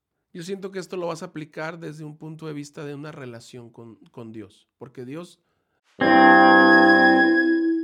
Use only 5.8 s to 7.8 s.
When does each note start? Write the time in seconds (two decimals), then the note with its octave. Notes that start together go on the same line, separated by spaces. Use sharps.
6.01 G2 C4 E4 G#6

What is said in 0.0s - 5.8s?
Yo siento que esto lo vas a aplicar desde un punto de vista de una relación con, con Dios, porque Dios,